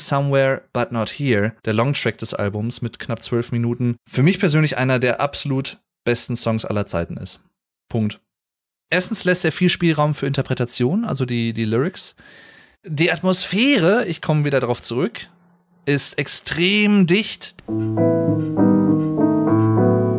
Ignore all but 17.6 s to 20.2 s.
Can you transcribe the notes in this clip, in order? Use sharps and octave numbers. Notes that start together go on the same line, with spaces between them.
A2
E3 B3 E4 B4
D#3
G3 B3 D#4
D#3
A3 D#4
A2
F#3 B3 E4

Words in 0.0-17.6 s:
Somewhere But Not Here, der Longtrack des Albums mit knapp zwölf Minuten, für mich persönlich einer der absolut besten Songs aller Zeiten ist. Punkt. Erstens lässt er viel Spielraum für Interpretation, also die, die Lyrics. Die Atmosphäre, ich komme wieder darauf zurück, ist extrem dicht.